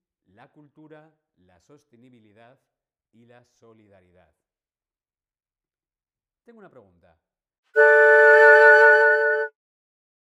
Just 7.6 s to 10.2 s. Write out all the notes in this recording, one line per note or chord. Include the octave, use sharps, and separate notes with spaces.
A4 D5 F#6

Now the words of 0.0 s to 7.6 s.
la cultura, la sostenibilidad y la solidaridad. Tengo una pregunta.